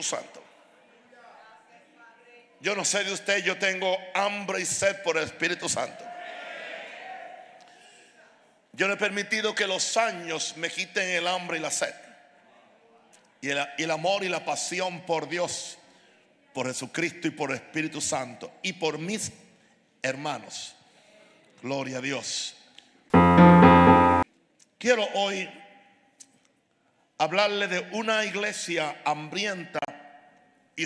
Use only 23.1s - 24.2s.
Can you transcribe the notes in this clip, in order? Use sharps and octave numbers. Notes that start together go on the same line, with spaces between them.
F2
F3
F2
F2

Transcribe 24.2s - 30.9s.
Quiero hoy hablarle de una iglesia hambrienta y